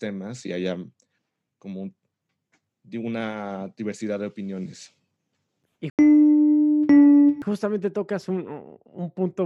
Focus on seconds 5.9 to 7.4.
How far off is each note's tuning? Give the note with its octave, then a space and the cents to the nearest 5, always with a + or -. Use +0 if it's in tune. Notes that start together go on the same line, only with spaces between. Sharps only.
D4 +35
D4 -35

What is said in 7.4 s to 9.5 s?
justamente tocas un, un, punto